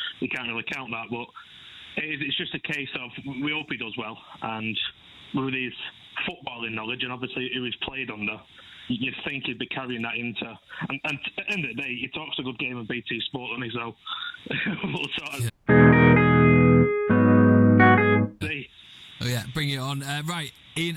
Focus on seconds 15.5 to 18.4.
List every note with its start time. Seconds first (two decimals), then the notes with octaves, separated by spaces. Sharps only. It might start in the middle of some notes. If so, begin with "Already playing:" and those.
15.69 E2 B2 G#3 D#4 G#4
15.92 A#4
16.16 G#4
17.09 G#2 F#3 B3 D#4
17.80 F#4
17.98 G#4